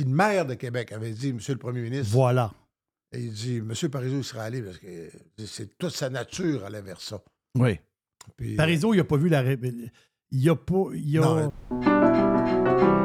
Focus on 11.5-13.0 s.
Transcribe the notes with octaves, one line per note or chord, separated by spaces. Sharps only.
B2
G3 D4
B2 E4
G3
B2
F#3
C3 F#4
E3 G3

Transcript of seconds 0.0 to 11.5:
le maire de Québec avait dit, Monsieur le Premier ministre, Voilà. et il dit Monsieur Parizeau il serait allé parce que c'est toute sa nature allait vers ça. Oui. Puis, Parizeau, il n'a pas vu la. Il a pas. Il a... Non,